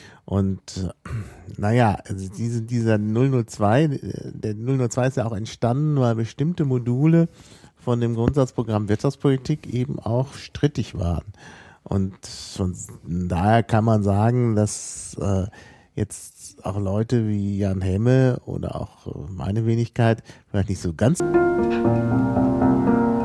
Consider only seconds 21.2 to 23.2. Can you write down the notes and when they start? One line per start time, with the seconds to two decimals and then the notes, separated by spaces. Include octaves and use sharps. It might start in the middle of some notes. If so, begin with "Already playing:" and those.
Already playing: D#3 F4
21.34 F4
21.58 A#3
21.85 A#2
22.11 C2
22.36 C2
22.61 C2
22.87 A#3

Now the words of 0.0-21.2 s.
Und äh, naja, also diese, dieser 002, äh, der 002 ist ja auch entstanden, weil bestimmte Module von dem Grundsatzprogramm Wirtschaftspolitik eben auch strittig waren. Und von daher kann man sagen, dass äh, jetzt auch Leute wie Jan Hemme oder auch äh, meine Wenigkeit vielleicht nicht so ganz